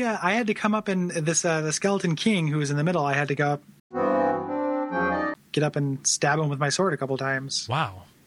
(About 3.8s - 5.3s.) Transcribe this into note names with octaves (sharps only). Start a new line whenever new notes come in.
G2 E3 B3 C4 F#4
C4 D4
E2 F3 F#3 C#4 G#4 G5
D#4 D5 D#5